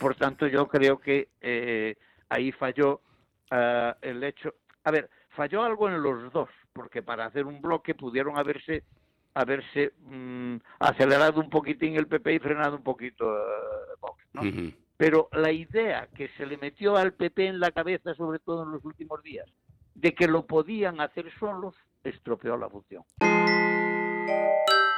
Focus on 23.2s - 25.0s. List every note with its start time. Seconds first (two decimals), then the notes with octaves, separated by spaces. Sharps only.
23.21 F3 G#3 A5 C7
23.47 B6
24.28 D5 D#5 G5
24.68 G4 E6 G6 F#7